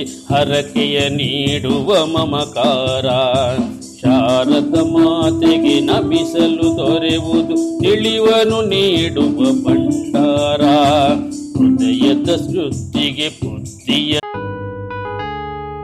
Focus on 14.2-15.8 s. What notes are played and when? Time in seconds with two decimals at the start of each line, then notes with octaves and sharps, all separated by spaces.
14.23 G#4
14.34 G#1 G2 D#3 B4
14.90 B4
15.05 G#4
15.19 D2 D3 G#4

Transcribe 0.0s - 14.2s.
ಹರಕೆಯ ನೀಡುವ ಮಮಕಾರ. ಶಾರದ ಮಾತೆಗೆ ನಮಿಸಲು ದೊರೆವುದು ತಿಳಿವನು ನೀಡುವ ಭಂಡಾರ. ಹೃದಯದ ಸೃಷ್ಟಿಗೆ ಬುದ್ಧಿಯ